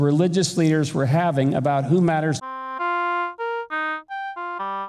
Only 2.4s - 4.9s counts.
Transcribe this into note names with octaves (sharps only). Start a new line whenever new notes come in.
C4
F4
A#4
D#4
G5
F4
G3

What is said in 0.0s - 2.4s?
religious leaders were having about who matters